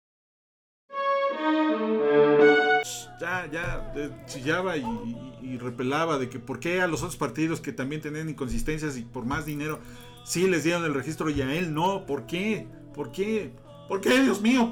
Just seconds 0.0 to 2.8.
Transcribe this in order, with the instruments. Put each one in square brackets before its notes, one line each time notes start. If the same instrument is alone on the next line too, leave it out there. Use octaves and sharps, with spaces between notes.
[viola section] C#5
D#4
A3
D3
F#5